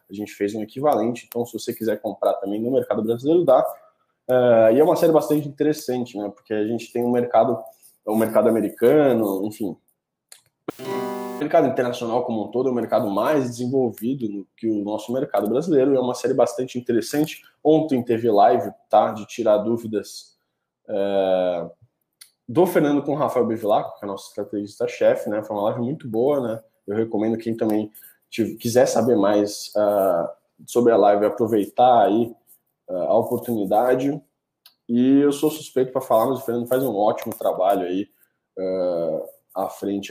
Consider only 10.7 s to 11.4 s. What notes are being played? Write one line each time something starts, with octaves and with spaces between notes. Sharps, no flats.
C3
G3
B2